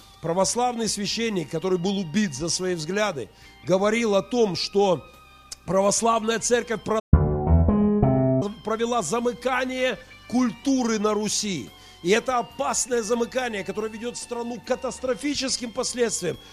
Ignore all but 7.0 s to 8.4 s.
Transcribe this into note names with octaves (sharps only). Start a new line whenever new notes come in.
D2
E2
G#3
C3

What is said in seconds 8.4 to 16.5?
провела замыкание культуры на Руси. И это опасное замыкание, которое ведет страну к катастрофическим последствиям.